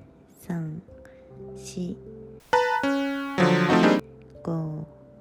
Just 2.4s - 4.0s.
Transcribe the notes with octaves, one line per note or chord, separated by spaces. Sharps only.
B4 A5 A#5 F#6
C#4
D3 F3 F#3
F3 A3 C4 D#4 F#4
G3 A#3 C4 D4 D#4 G#4